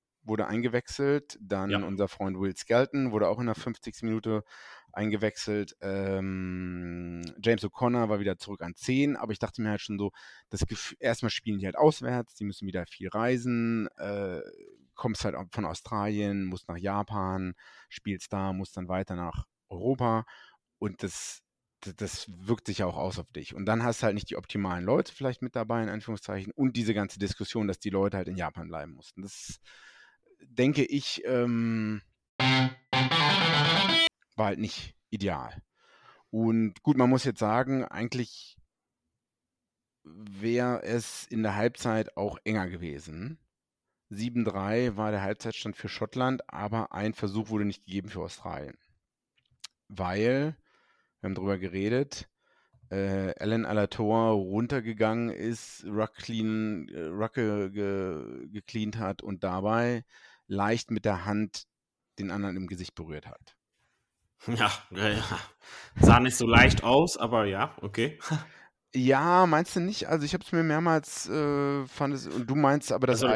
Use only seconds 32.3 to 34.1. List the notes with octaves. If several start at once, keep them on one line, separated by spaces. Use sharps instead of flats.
C3
C3
E3
D3
G3
E3
D3
E3
G3
E4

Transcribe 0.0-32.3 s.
wurde eingewechselt. Dann ja. unser Freund Will Skelton wurde auch in der 50. Minute eingewechselt. Ähm, James O'Connor war wieder zurück an 10, aber ich dachte mir halt schon so, das Gefühl, erstmal spielen die halt auswärts, die müssen wieder viel reisen, äh, kommst halt von Australien, musst nach Japan, spielst da, musst dann weiter nach Europa und das das wirkt sich ja auch aus auf dich. Und dann hast du halt nicht die optimalen Leute vielleicht mit dabei, in Anführungszeichen, und diese ganze Diskussion, dass die Leute halt in Japan bleiben mussten. Das denke ich, ähm,